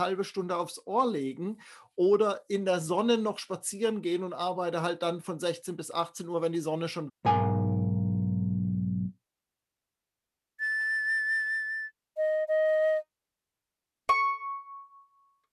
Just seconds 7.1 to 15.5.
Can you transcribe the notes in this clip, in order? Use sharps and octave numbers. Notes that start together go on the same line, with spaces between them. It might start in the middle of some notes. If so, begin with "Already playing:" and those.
B1 G#2 A#4 G#5
A6
D#5
D#5
C#6